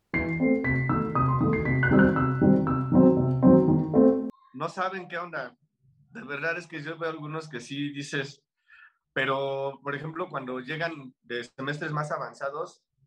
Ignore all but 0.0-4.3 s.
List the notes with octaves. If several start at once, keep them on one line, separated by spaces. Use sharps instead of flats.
E3 C7
A3 C4
C3 B6
D#3 A3 E6
C3 D#6
C6
D#3 A3 D#6
C7
C3 B6
F#6
D#3 G3 C4 E6
F#6
C3 E6
D#3 G3 C4
C3 E6
D#3 F#3 C4
C3
D#3 F#3 C4
D#3
A3 C4